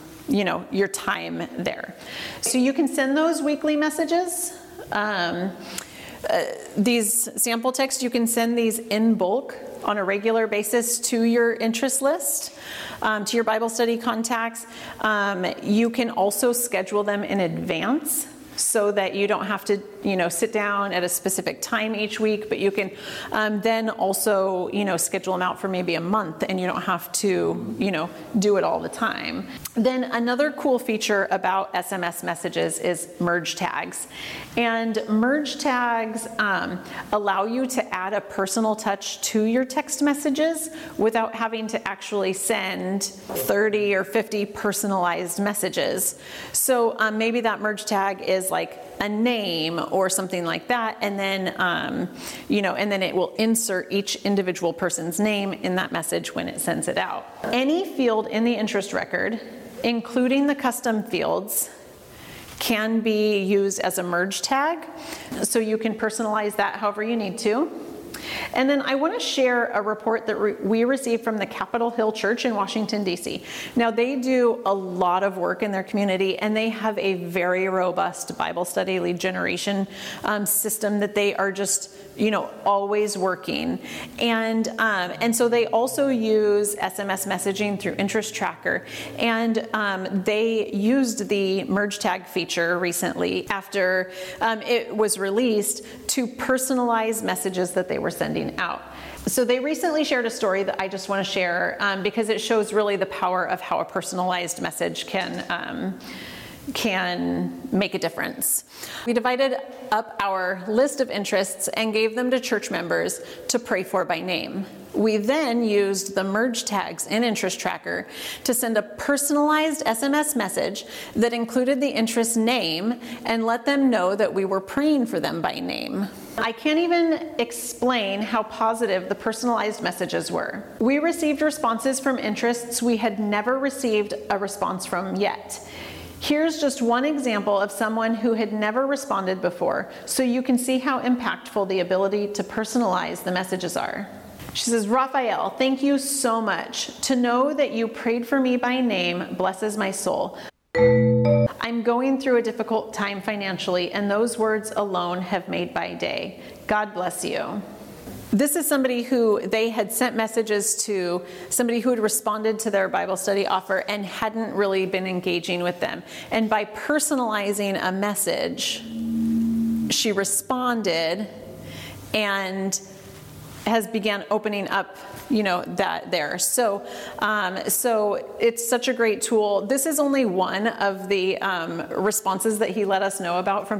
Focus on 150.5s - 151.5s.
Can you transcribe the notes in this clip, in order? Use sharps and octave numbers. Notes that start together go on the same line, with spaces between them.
E2 B2 A3 B4
B2 A3 D5